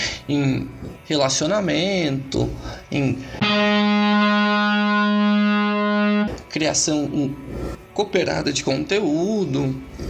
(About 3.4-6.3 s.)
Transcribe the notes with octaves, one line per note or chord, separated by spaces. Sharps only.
G#3 D#5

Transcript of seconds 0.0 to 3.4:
em relacionamento, em